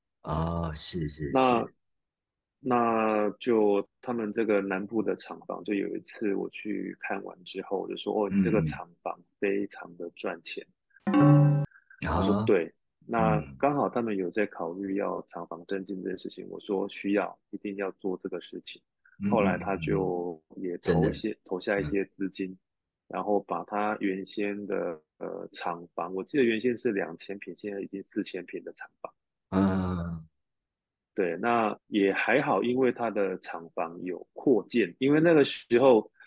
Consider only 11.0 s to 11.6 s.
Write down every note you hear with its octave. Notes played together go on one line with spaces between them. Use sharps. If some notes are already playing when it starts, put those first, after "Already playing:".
G3
D4
D3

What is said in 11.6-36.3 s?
他说：“对，那刚好他们有在考虑要厂房增进这件事情。我说需要，一定要做这个事情。后来他就也投一些投下一些资金，然后把他原先的呃厂房，我记得原先是两千平，现在已经四千平的厂房。嗯，对，那也还好，因为他的厂房有扩建，因为那个时候